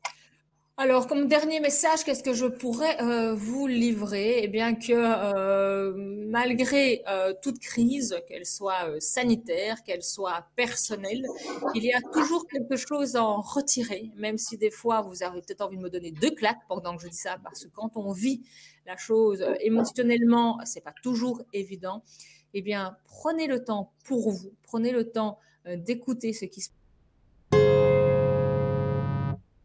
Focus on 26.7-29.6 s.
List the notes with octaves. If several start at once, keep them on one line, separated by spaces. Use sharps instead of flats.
G#1 F#2 C#3 G#4 C5